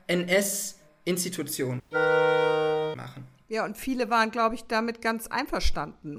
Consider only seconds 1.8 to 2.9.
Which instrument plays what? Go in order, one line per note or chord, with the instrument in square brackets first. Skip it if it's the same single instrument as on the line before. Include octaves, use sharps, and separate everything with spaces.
[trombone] D#3 [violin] A#4 [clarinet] B4 [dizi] F6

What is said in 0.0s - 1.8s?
NS-Institution